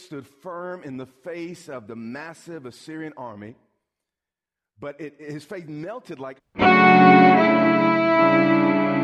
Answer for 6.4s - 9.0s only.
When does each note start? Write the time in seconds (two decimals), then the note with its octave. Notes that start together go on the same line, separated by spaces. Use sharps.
6.60 C#3 F#3 A3 D4 F#4
7.38 E4
8.16 C#3 G3 D4